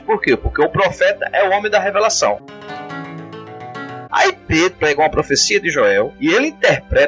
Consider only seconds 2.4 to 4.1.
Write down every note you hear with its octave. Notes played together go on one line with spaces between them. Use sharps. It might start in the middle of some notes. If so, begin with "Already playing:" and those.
Already playing: C#3
G#3
G#3
B3 D4
G#3
E3 C#4
E3
A2
A3
B2
B2
A3 C#4
B2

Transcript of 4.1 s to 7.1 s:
Aí Pedro pega uma profecia de Joel e ele interpreta